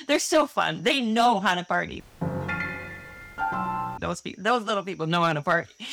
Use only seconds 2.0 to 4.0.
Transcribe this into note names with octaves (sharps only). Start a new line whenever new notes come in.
F#1 F#2
F6 A6 C7 D#7
C7
G5 A5 F6
B1 A5 C6 E6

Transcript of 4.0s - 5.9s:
Those people those little people know how to party.